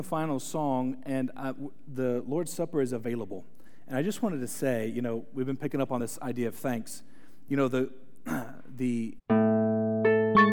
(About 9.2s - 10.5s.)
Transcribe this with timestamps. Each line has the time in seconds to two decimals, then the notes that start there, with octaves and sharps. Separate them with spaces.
9.30 A2
10.05 A4
10.35 G#3 C#6 A6